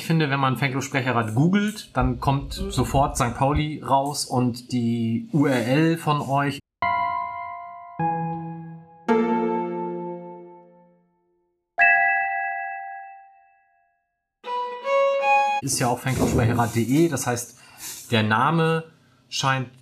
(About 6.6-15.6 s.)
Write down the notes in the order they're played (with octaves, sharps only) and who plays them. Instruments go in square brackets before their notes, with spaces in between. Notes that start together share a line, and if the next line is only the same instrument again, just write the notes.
[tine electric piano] F5 B5 C6 B6 C7
E3 G#5
[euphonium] F3 [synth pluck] A#3 [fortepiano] A4
[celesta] F5 G5 G#6 A#6 B6 E7
[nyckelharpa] B4
C#5
G#5